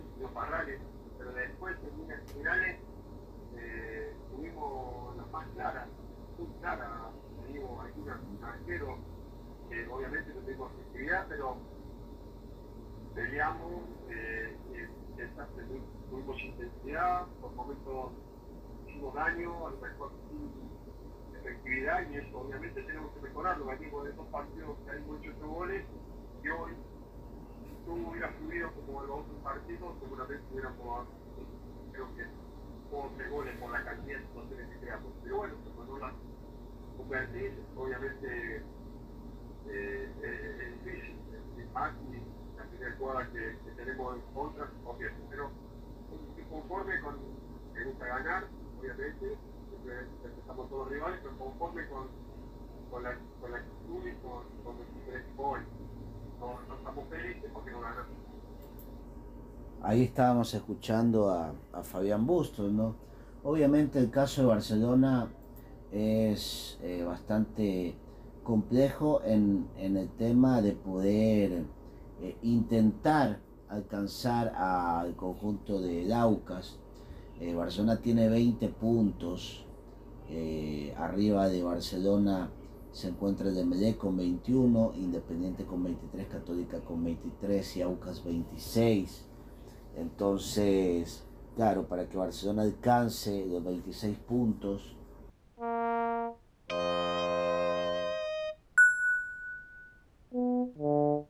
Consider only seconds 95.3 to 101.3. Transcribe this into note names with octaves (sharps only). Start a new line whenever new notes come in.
A#3
F2 C5 D#5
F#6
B3
D3